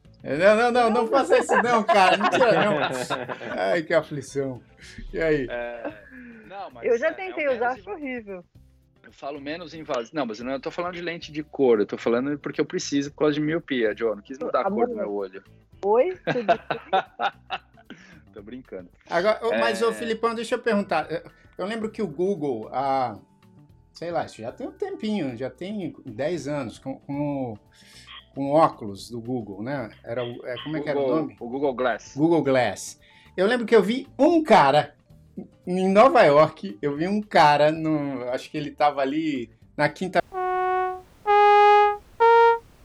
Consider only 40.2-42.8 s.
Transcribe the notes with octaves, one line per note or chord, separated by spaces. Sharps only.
F#4
G#4
A#4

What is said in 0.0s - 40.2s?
É, não, não, não, não faça isso não, cara. Não tira não. Ai, que aflição. E aí? É... Não, mas eu já é, tentei é usar, acho horrível. Eu falo menos invasivo. Não, mas eu não tô falando de lente de cor. Eu tô falando porque eu preciso por causa de miopia, John. Não quis mudar a cor do meu olho. Oi? Tô brincando. Agora, é... Mas, ô Filipão, deixa eu perguntar. Eu lembro que o Google, há, sei lá, já tem um tempinho, já tem 10 anos, com, com, com óculos do Google, né? Era, é, como é Google, que era o nome? O Google Glass. Google Glass. Eu lembro que eu vi um cara em Nova York, eu vi um cara, no, acho que ele estava ali na Quinta